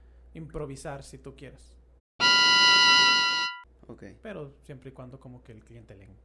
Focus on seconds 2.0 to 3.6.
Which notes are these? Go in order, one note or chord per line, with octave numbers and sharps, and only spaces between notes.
B5 F6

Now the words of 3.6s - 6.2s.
Ok. Pero siempre y cuando como que el cliente le,